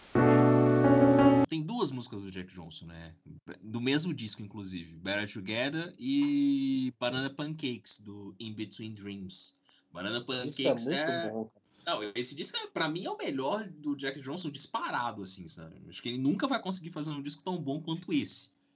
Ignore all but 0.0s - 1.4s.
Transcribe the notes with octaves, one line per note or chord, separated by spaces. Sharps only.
B2 A3 D4 F#4 A4
C#4
C#4
C#4